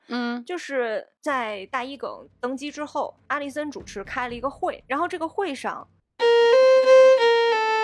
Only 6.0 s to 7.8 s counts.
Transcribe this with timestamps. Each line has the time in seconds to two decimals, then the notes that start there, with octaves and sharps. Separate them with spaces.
6.20 A#4
6.52 C5
6.85 C5
7.19 A#4
7.52 A4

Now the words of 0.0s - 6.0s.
嗯就是在大一梗登基之后，阿里森主持开了一个会，然后这个会上。